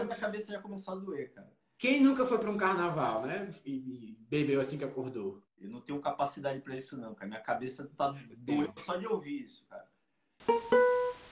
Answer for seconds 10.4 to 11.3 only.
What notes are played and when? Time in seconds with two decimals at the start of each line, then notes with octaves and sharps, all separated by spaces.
10.48 A#4
10.72 B4